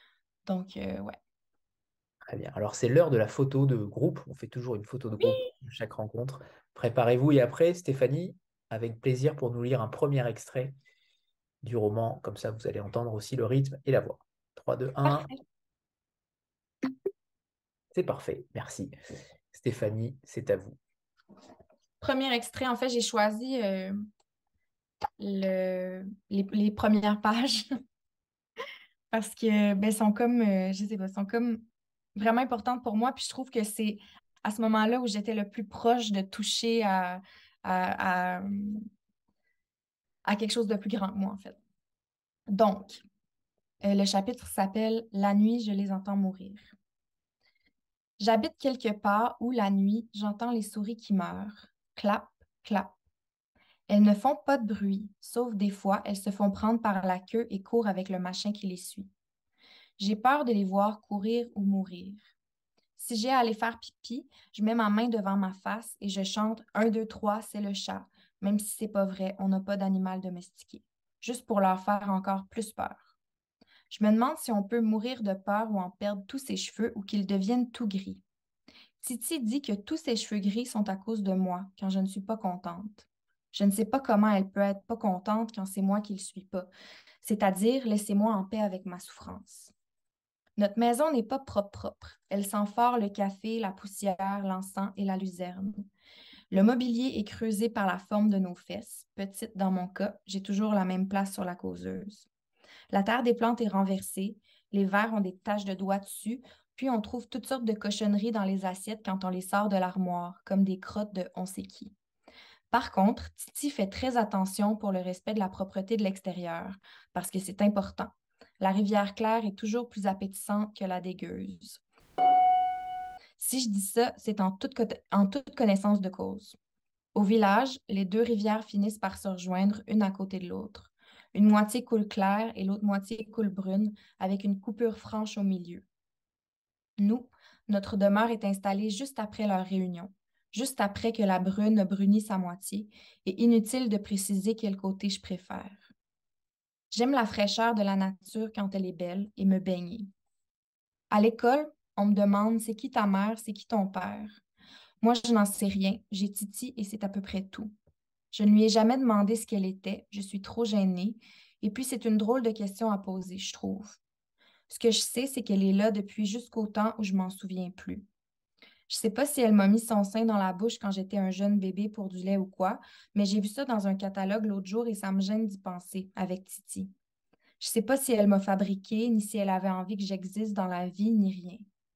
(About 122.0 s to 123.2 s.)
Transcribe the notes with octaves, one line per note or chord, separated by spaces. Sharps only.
F#5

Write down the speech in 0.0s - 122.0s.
Donc, euh, ouais. Très bien. Alors, c'est l'heure de la photo de groupe. On fait toujours une photo de groupe à chaque rencontre. Préparez-vous et après, Stéphanie, avec plaisir pour nous lire un premier extrait du roman. Comme ça, vous allez entendre aussi le rythme et la voix. 3, 2, 1. C'est parfait, merci. Stéphanie, c'est à vous. Premier extrait, en fait, j'ai choisi euh, le, les, premières pages parce que ben, sont comme, euh, je sais pas, sont comme vraiment importantes pour moi. Puis je trouve que c'est à ce moment-là où j'étais le plus proche de toucher à quelque chose de plus grand que moi, en fait. Donc, euh, le chapitre s'appelle La nuit, je les entends mourir. J'habite quelque part où la nuit, j'entends les souris qui meurent. Clap, clap. Elles ne font pas de bruit, sauf des fois, elles se font prendre par la queue et courent avec le machin qui les suit. J'ai peur de les voir courir ou mourir. Si j'ai à aller faire pipi, je mets ma main devant ma face et je chante 1, 2, 3, c'est le chat, même si c'est pas vrai, on n'a pas d'animal domestiqué, juste pour leur faire encore plus peur. Je me demande si on peut mourir de peur ou en perdre tous ses cheveux ou qu'ils deviennent tout gris. Titi dit que tous ses cheveux gris sont à cause de moi quand je ne suis pas contente. Je ne sais pas comment elle peut être pas contente quand c'est moi qui le suis pas, c'est-à-dire laissez-moi en paix avec ma souffrance. Notre maison n'est pas propre propre. Elle sent fort le café, la poussière, l'encens et la luzerne. Le mobilier est creusé par la forme de nos fesses. Petite dans mon cas, j'ai toujours la même place sur la causeuse. La terre des plantes est renversée, les verres ont des taches de doigts dessus, puis on trouve toutes sortes de cochonneries dans les assiettes quand on les sort de l'armoire, comme des crottes de on sait qui. Par contre, Titi fait très attention pour le respect de la propreté de l'extérieur, parce que c'est important. La rivière claire est toujours plus appétissante que la dégueuse.